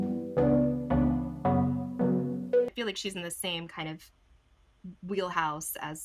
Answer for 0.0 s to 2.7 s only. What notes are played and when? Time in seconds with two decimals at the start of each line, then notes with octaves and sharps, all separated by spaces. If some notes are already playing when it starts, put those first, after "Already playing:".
Already playing: G2 E3 G3 B3
0.37 C#2 C#3 E3 B3 D4
0.90 C#2 C#3 E3 B3 D4
1.45 F#2 C#3 F#3 B3
1.99 F#2 C#3 F#3 B3
2.53 B3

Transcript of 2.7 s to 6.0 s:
feel like she's in the same kind of wheelhouse as